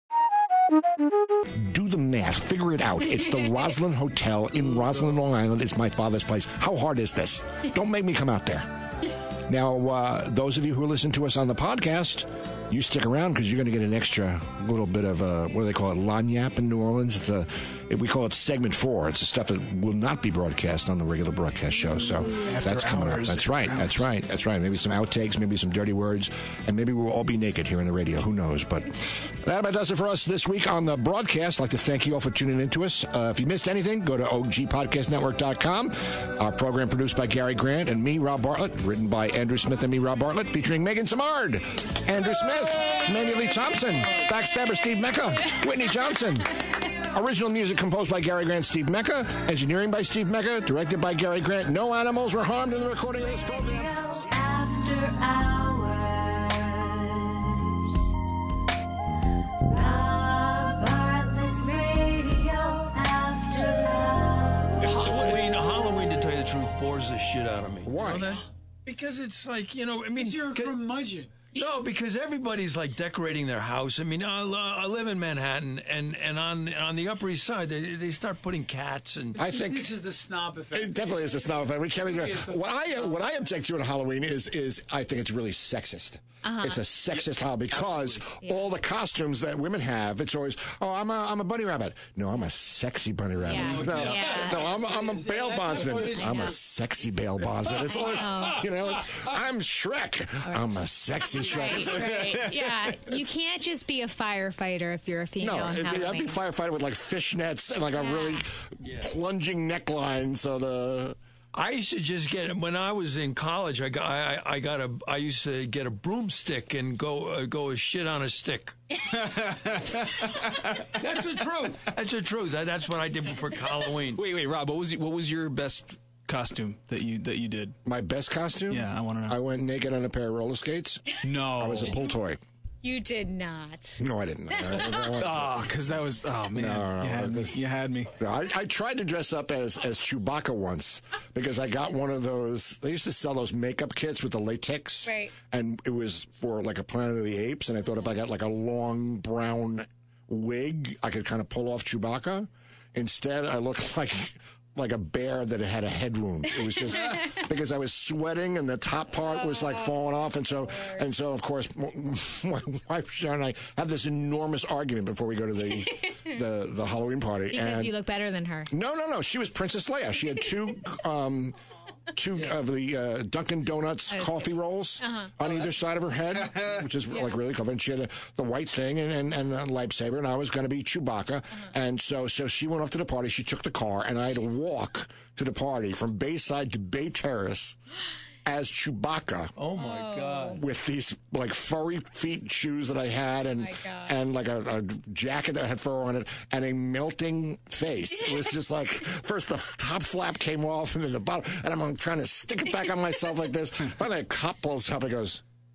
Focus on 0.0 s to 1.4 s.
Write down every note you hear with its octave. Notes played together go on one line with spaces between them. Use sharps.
A#5
G#5
F#5
D#4
F5
D4
G#4
G#4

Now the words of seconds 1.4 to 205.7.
Do the math. Figure it out. It's the Roslyn Hotel in Roslyn, Long Island. It's My Father's Place. How hard is this? Don't make me come out there. Now, uh, those of you who listen to us on the podcast, you stick around because you're going to get an extra little bit of uh, what do they call it, lagniappe in New Orleans. It's a we call it segment four. It's the stuff that will not be broadcast on the regular broadcast show. So that's coming up. That's right. after That's right. That's right. Maybe some outtakes, maybe some dirty words, and maybe we'll all be naked here in the radio. Who knows? But that about does it for us this week on the broadcast. I'd like to thank you all for tuning in to us. Uh, if you missed anything, go to ogpodcastnetwork.com. Our program produced by Gary Grant and me, Rob Bartlett, written by Andrew Smith and me, Rob Bartlett, featuring Megan Samard, Andrew Smith, Mandy Lee Thompson, Backstabber Steve Mecca, Whitney Johnson. Original music composed by Gary Grant, Steve Mecca. Engineering by Steve Mecca. Directed by Gary Grant. No animals were harmed in the recording of this program. After hours. Rob Bartlett's Radio After Hours. Halloween, Halloween, to tell you the truth, bores the shit out of me. Why? You know that? Because it's like you know, I mean, You're a ca- curmudgeon. No, because everybody's like decorating their house. I mean, I, I live in Manhattan, and, and on on the Upper East Side, they they start putting cats and I think This is the snob effect. It definitely is a snob effect. We can't even, what I what I object to at Halloween is is I think it's really sexist. Uh-huh. It's a sexist holiday because all the costumes that women have, it's always oh I'm a I'm a bunny rabbit. No, I'm a sexy bunny rabbit. Yeah. No, Yeah. no, I'm a, I'm a bail bondsman. I'm a sexy bail bondsman. It's always you know it's I'm Shrek. I'm a sexy Shrek. Right, right. Yeah, you can't just be a firefighter if you're a female No, in it'd be, I'd Halloween. be firefighter with like fishnets and like a really plunging neckline. So the I used to just get when I was in college. I got I, I got a I used to get a broomstick and go uh, go a shit on a stick. that's the truth. That's the truth. That, that's what I did for Halloween. Wait, wait, Rob. What was what was your best costume that you that you did? my best costume. Yeah, I wanna know. I went naked on a pair of roller skates. No, I was a pull toy. you did not. No, I didn't. I, I- I- Oh, ah, because that was oh man, No, no, you had me. this- You had me. no, I, I tried to dress up as as Chewbacca once because I got one of those. They used to sell those makeup kits with the latex, Right. And it was for like a Planet of the Apes. And I thought if I got like a long brown wig, I could kind of pull off Chewbacca. Instead, I looked like like a bear that had a head wound. It was just because I was sweating and the top part was like falling off, and so and so of course my wife Sharon and I have this enormous argument before we go to the the, the Halloween party. Because and you look better than her. no, no, no. She was Princess Leia. She had two, um, two of the uh, Dunkin' Donuts coffee rolls Uh-huh. on either side of her head, which is like really clever. And she had a, the white thing and, and, and a lightsaber, and I was going to be Chewbacca. Uh-huh. And so, so she went off to the party. She took the car, and I had to walk to the party from Bayside to Bay Terrace as Chewbacca Oh my oh. god! with these like furry feet shoes that I had and my God. and like a, a jacket that had fur on it and a melting face. It was just like first the top flap came off and then the bottom and I'm trying to stick it back on myself like this. Finally, a cop pulls up and goes.